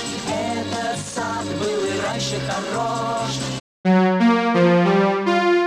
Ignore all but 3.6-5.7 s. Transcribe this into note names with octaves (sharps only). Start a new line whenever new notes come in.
F#3
A#3
F3
G3
F4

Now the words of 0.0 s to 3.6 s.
Этот сад был и раньше хорош,